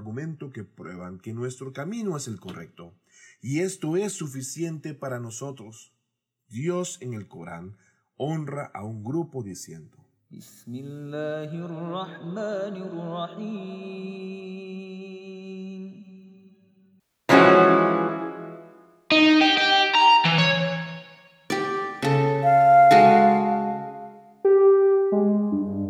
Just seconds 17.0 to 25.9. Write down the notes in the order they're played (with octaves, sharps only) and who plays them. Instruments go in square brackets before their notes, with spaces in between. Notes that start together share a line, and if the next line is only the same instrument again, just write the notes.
[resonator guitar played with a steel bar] E3 F3 G#3 C#4 E4 F#4
[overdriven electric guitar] D#4
G4
G4
A#5
E3
C#5
[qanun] G4 D5
C#3 A4
[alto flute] F5
[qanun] G#3 F#4 A4
[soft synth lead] G4
G#3
G2